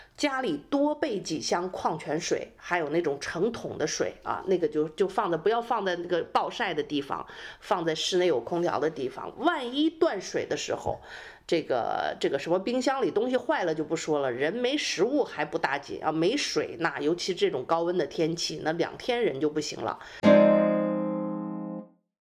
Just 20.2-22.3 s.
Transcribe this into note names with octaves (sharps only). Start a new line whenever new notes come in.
F3 G#3 C4 D#4 D5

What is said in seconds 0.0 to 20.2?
家里多备几箱矿泉水，还有那种成桶的水啊，那个就就放在不要放在那个暴晒的地方，放在室内有空调的地方，万一断水的时候。这个这个什么冰箱里东西坏了就不说了，人没食物还不打紧啊，没水那尤其这种高温的天气，那两天人就不行了。